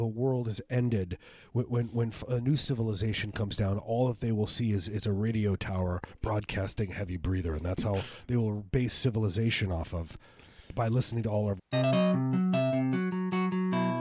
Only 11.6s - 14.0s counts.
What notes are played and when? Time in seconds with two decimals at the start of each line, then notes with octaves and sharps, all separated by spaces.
11.73 C3 D#5
11.84 E5
11.93 F#3 D#5
12.14 C3
12.33 F#3
12.53 C3 E5
12.73 C3
12.93 F#3
13.12 F#3
13.32 F#3 F#4
13.52 F#3
13.72 B2 E4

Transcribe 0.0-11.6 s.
the world is ended, when when, a new civilization comes down, all that they will see is is a radio tower broadcasting heavy breather, and that's how they will base civilization off of." By listening to all of